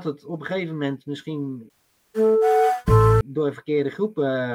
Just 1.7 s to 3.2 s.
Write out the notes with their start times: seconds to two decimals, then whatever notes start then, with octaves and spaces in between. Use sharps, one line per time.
2.16 A3 A4
2.41 F#5
2.88 A1 A4 C6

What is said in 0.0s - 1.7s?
het op een gegeven moment misschien